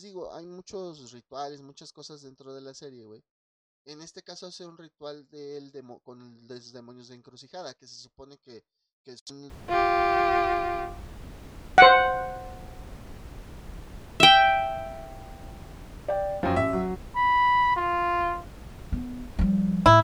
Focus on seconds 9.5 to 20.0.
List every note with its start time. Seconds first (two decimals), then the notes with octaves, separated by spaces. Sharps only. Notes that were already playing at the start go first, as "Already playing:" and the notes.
9.69 F4 G4
11.78 C5 F#5
14.20 E5 G5
16.08 D5 G5
16.43 F#2 F3 F4 G5
16.56 A1 E5
16.73 F#3
17.16 B5
17.76 F4
18.92 B3
19.39 F3 G3
19.86 A2 E4